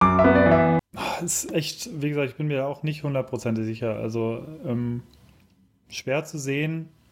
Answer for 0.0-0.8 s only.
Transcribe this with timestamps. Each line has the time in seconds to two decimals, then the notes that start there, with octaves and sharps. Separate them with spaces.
0.01 F#2 D6
0.19 E5
0.24 B3
0.35 D5
0.46 E3
0.51 E5